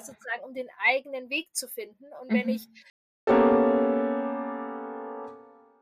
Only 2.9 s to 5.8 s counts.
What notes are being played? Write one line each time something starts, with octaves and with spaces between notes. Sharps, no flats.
A#3 B3 C#4 G4 A4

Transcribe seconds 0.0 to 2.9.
sozusagen um den eigenen Weg zu finden. Und mhm. wenn ich